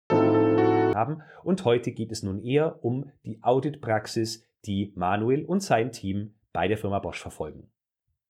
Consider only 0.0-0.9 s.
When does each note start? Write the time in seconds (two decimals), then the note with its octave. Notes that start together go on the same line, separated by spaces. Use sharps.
0.10 A2 F3 C4 D#4 A4
0.34 A4
0.58 F#4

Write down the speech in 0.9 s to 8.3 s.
haben, und heute geht es nun eher um die Auditpraxis, die Manuel und sein Team bei der Firma Bosch verfolgen.